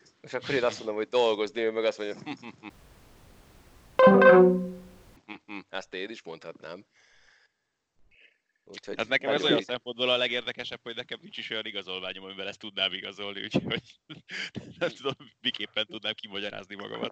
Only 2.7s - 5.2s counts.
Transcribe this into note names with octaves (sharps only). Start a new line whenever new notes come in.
C5
G3
B3
C5
F#3